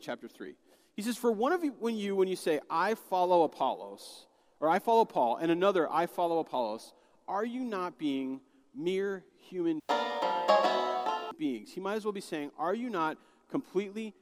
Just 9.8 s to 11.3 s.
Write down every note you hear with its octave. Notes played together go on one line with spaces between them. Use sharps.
A#3 B3 A#4 D5
F3 G3
G#3 C#5 D#5 G#5
B3 F#4 E5
F4 A4